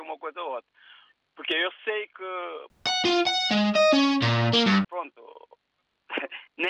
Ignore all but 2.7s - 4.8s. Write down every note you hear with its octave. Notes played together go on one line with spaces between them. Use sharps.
F#5
F4
F#5
G#3
D#5
C#4
A#2
A#3
G2